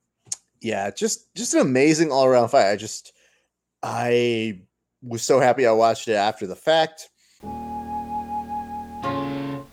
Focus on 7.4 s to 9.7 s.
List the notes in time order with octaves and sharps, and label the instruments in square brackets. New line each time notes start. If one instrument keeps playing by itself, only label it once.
[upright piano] D#1 [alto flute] G#5
[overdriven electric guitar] C#3 A4 [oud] C#4 F4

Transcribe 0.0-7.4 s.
Yeah, just just an amazing all around fight. I just I was so happy I watched it after the fact.